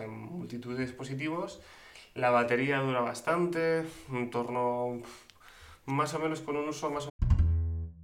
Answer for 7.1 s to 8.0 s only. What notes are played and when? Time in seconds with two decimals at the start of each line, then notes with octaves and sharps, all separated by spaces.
7.22 B2
7.30 F2
7.38 E2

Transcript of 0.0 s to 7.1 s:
en multitud de dispositivos. La batería dura bastante, en torno más o menos con un uso más o